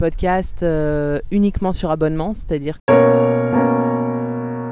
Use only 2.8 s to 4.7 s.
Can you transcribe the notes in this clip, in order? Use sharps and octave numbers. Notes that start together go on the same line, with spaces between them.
B2 A#3 C#4 A#4 C#5
B2 A#3 C#4